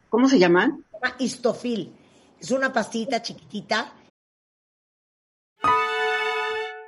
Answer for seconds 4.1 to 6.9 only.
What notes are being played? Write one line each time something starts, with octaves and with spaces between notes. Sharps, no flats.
A4 F#5 A5 B5 D#6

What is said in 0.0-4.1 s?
¿Cómo se llaman? se llama Histofil. Es una pastita chiquitita